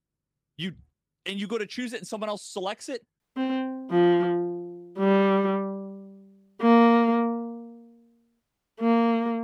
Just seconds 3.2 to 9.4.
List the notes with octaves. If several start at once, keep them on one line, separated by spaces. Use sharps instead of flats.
C4
F3
G3
A#3
A#3